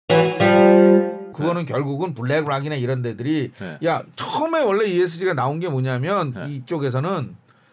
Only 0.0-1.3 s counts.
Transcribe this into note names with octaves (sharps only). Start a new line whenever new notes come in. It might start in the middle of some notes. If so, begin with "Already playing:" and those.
E3 F#3
F3 G3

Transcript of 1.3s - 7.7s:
그거는 결국은 블랙락이나 이런 데들이 네. 야 처음에 원래 ESG가 나온 게 뭐냐면 네. 이쪽에서는